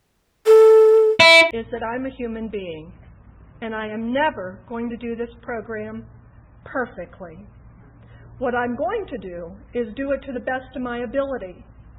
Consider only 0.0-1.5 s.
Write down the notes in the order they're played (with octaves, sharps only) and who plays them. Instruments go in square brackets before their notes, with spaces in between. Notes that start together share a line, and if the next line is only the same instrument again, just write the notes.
[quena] A4
[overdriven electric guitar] E4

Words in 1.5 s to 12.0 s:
is that I'm a human being, and I am never going to do this program perfectly. What I'm going to do is do it to the best of my ability.